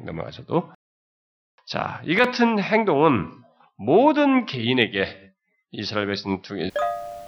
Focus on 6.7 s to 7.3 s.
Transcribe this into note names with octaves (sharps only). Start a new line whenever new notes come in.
D5 F5 D#6